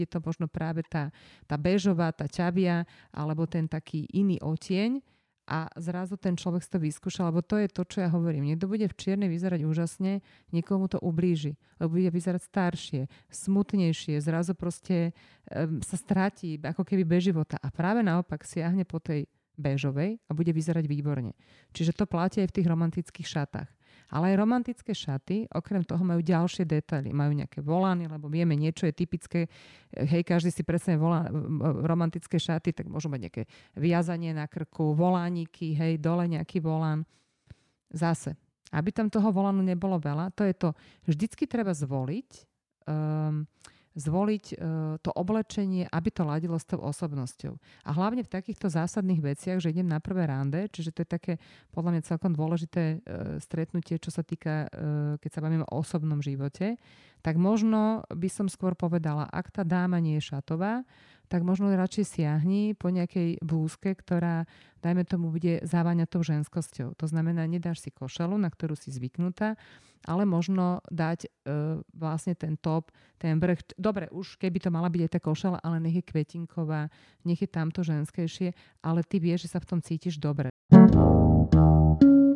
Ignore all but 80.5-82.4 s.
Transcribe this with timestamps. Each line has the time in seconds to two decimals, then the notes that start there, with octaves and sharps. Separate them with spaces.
80.72 D3 F#3 A3
80.88 G#1 D#2
81.52 D#2
82.01 C#4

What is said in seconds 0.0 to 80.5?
je to možno práve tá, tá bežová, tá ťavia, alebo ten taký iný otieň a zrazu ten človek si to vyskúšal, lebo to je to, čo ja hovorím. Niekto bude v čiernej vyzerať úžasne, niekomu to ublíži, lebo bude vyzerať staršie, smutnejšie, zrazu proste um, sa stráti ako keby bez života a práve naopak siahne po tej bežovej a bude vyzerať výborne. Čiže to platí aj v tých romantických šatách. Ale aj romantické šaty, okrem toho majú ďalšie detaily. Majú nejaké volány, lebo vieme, niečo je typické. Hej, každý si presne volá romantické šaty, tak môžu mať nejaké viazanie na krku, volániky, hej, dole nejaký volán. Zase, aby tam toho volánu nebolo veľa, to je to, vždycky treba zvoliť um, zvoliť e, to oblečenie, aby to ladilo s tou osobnosťou. A hlavne v takýchto zásadných veciach, že idem na prvé rande, čiže to je také podľa mňa celkom dôležité e, stretnutie, čo sa týka, e, keď sa bavíme o osobnom živote, tak možno by som skôr povedala, ak tá dáma nie je šatová, tak možno radšej siahni po nejakej blúzke, ktorá, dajme tomu, bude závaňať tou ženskosťou. To znamená, nedáš si košelu, na ktorú si zvyknutá, ale možno dať e, vlastne ten top, ten vrch. Dobre, už keby to mala byť aj tá košela, ale nech je kvetinková, nech je tamto ženskejšie, ale ty vieš, že sa v tom cítiš dobre.